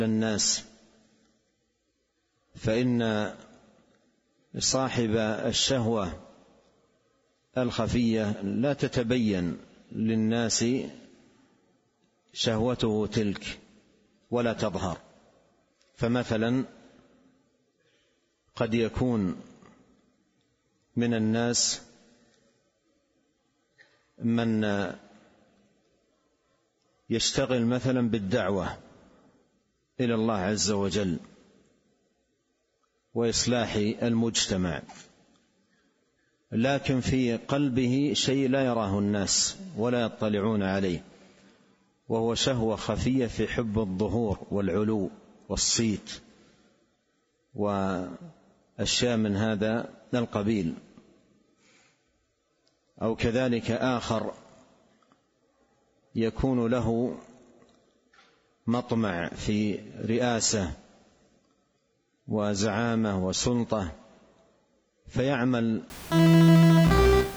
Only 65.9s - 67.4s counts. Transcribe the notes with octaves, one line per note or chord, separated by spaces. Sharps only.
E3 E4
B1 G4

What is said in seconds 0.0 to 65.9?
الناس. فإن صاحب الشهوة الخفية لا تتبين للناس شهوته تلك ولا تظهر. فمثلا قد يكون من الناس من يشتغل مثلا بالدعوة إلى الله عز وجل وإصلاح المجتمع. لكن في قلبه شيء لا يراه الناس ولا يطلعون عليه وهو شهوة خفية في حب الظهور والعلو والصيت. وأشياء من هذا القبيل. أو كذلك آخر يكون له مطمع في رئاسة وزعامة وسلطة فيعمل